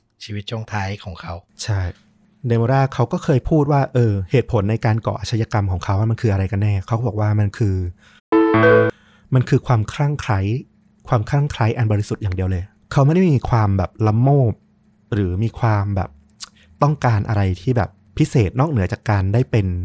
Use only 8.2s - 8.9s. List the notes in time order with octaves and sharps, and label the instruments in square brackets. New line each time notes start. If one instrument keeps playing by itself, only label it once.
[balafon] E4 [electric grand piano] A4
[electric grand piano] A2
[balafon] B4
A4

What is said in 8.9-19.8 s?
มันคือความคลั่งไคล้ความคลั่งไคล้อันบริสุทธิ์อย่างเดียวเลย เขาไม่ได้มีความแบบละโมบหรือมีความแบบต้องการอะไรที่แบบพิเศษนอกเหนือจากการได้เป็น